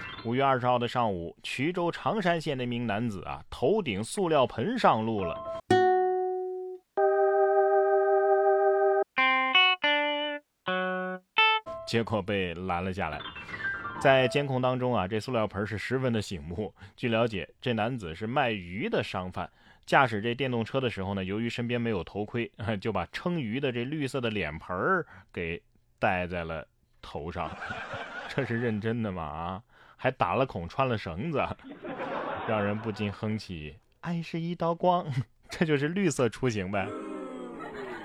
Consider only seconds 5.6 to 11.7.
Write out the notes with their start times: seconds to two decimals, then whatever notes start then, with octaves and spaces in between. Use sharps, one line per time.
5.70 F#4
6.97 G4 D#5 G5
9.18 C4
9.55 F#4
9.84 D4
10.68 F#3
11.38 A4